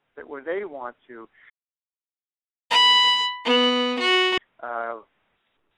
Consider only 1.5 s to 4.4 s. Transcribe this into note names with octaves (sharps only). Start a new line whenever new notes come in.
B5
B3
F#4